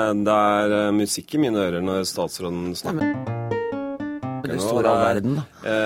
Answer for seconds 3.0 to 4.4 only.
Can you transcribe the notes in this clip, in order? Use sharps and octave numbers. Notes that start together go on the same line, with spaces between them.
D4
C3
A#2
A#4
C#4
D4
C3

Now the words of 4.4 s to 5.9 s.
Ja, men du står all verden, da.